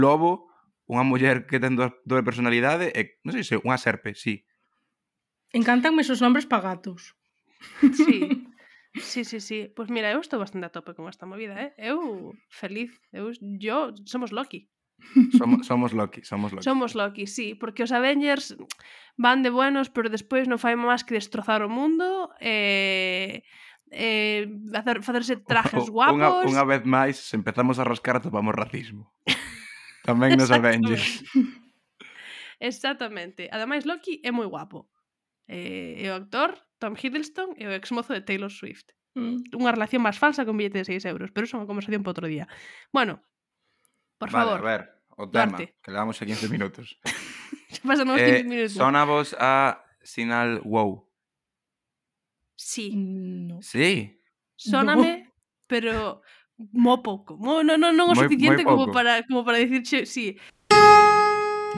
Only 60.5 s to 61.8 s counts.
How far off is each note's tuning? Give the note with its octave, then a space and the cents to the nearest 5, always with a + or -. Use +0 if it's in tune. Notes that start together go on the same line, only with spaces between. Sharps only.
G#4 +10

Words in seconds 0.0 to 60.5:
lobo, unha muller que ten dúas, dúas personalidades e, non sei se, unha serpe, sí. Encantanme esos nombres pa gatos. Sí. Sí, sí, sí. Pois pues mira, eu estou bastante a tope con esta movida, eh? Eu feliz, eu yo somos Loki. Somos, somos Loki, somos Loki. Somos Loki, sí, porque os Avengers van de buenos, pero despois non fai máis que destrozar o mundo e eh, eh, hacer, facerse trajes guapos. Unha, unha vez máis, se empezamos a rascar atopamos racismo. Tamén nos Avengers. Exactamente. Ademais, Loki é moi guapo. Eh, e o actor, Tom Hiddleston, e o exmozo de Taylor Swift. Mm. Unha relación máis falsa con billete de 6 euros, pero iso é unha conversación para outro día. Bueno, por vale, favor. a ver, o tema, Duarte. que levamos eh, a 15 minutos. Xa pasamos eh, 15 minutos. Sonavos a sinal wow. Sí. Mm, no. Sí. Sóname, no. pero mo pouco. Mo, non, non, non o moi, suficiente moi pouco. como para como para dicirche, sí.